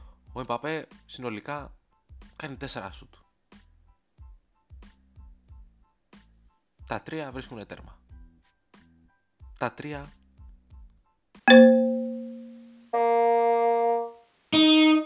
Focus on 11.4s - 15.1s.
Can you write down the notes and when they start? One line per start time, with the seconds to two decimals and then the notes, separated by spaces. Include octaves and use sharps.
11.48 A#3 C5
12.94 A#3
14.53 D#4